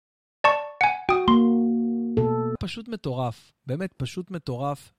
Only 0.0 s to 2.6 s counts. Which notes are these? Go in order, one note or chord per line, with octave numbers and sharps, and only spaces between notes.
D5 A5 C#6
F#5 G#5
F#4 G5 D#6
A#3 C6
B2 A4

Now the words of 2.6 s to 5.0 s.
פשוט מטורף, באמת פשוט מטורף.